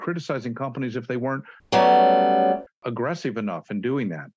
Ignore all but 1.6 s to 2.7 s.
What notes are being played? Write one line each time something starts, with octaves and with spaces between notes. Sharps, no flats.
F#3 G3 A3 B3 C#4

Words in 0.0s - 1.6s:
criticizing companies if they weren't